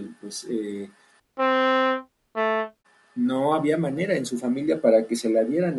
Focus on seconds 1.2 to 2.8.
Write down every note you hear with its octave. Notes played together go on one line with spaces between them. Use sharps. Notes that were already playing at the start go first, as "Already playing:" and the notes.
C4
A3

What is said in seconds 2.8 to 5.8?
no había manera en su familia para que se la dieran.